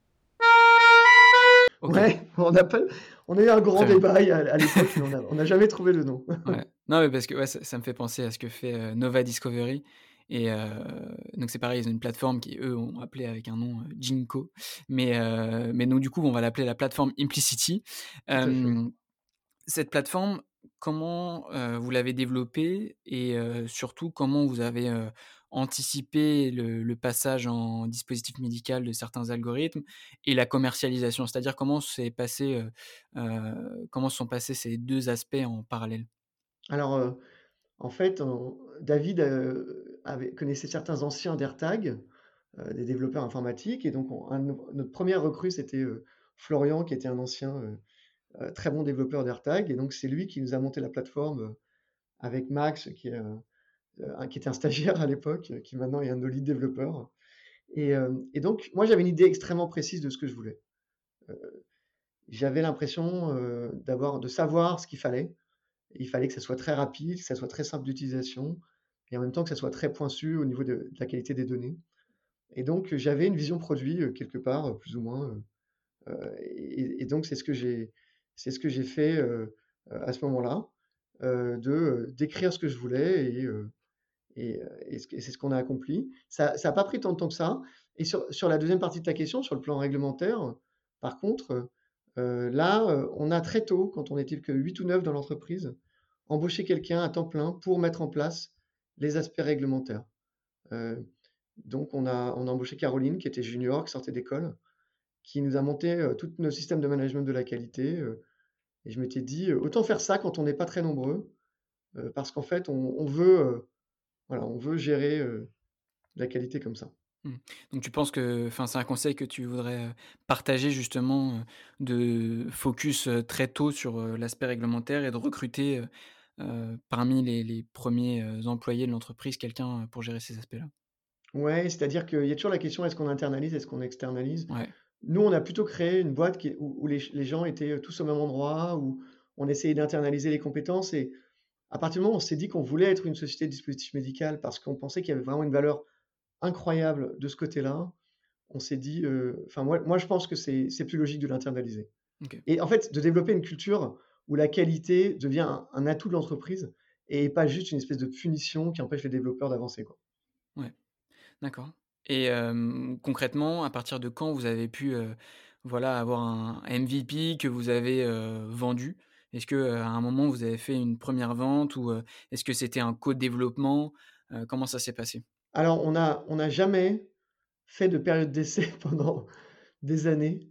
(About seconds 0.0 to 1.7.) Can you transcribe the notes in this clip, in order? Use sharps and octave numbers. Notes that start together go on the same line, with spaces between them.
A#4
A#4
B5
B4